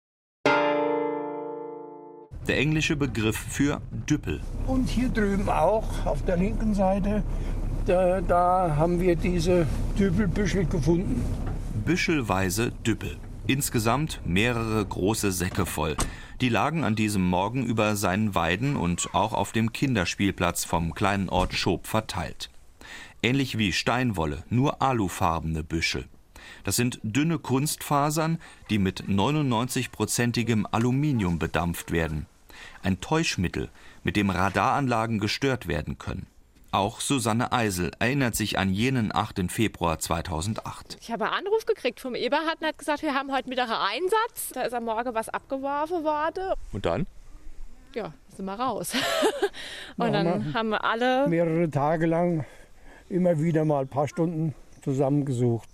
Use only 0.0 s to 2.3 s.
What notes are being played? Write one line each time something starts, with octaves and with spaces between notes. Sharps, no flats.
D3 F3 A#3 D4 G#4 A#4